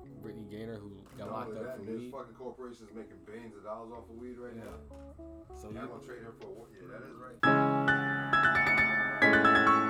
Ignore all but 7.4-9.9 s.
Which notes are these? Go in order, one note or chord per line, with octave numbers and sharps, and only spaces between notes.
C#3 E3 G#3 C#4 E6 G#6
F#6 A6
E6 G#6
F#6 A6
A6 C#7
A6 C#7
A6 C#7
A2 G#3 C#4 G#6 B6
F#6 A6
E6 G#6
E6 G#6
C#6 E6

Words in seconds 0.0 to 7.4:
Brittney Gainer who got Not locked up that, for there's weed. fucking corporations making billions of dollars off of weed right Yeah. now. So you're gonna trade her for what? Yeah, that is right.